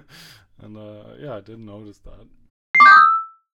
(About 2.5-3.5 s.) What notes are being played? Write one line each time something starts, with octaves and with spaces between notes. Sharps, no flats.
C7
D6
G6
D#6
E6